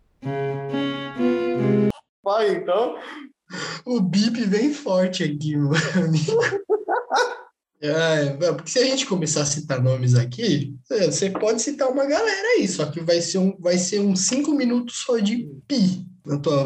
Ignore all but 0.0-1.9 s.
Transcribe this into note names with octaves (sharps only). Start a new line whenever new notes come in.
C#3
C#4
B3 F4
C3 G#3